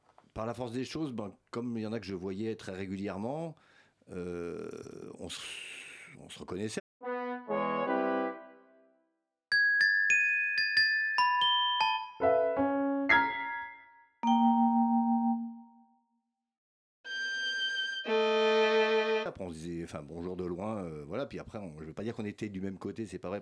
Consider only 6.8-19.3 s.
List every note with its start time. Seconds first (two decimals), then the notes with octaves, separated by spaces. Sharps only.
7.03 B3
7.49 E2 G#3 C#5
7.86 G3 C4 E4 G4 B4
9.52 G#6
9.81 A6
10.10 D#7
10.58 A6
10.77 A6
11.18 B5
11.41 G7
11.81 A5
12.20 A4 B4 E5 F5
12.57 C#4
13.09 A#5 F6 G#6 B6 C7
14.23 A#3 G5
17.08 G6
18.06 A3 D#5